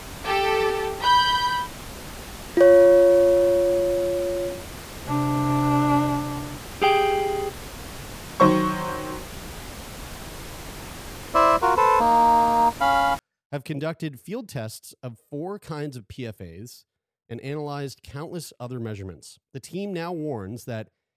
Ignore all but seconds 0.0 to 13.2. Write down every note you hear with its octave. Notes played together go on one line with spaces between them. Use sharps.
G4 A4
B5 G6
F4 C#5
C3 D4
G4 G#4 G5
D#3 F#3 C5 C#6
E4 C5 D5 E5
F4 F#4 A#4
A4 B4 C5
A#3 D#4
C#4 F5 B5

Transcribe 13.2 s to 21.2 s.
have conducted field tests of four kinds of PFAs and analyzed countless other measurements. The team now warns that,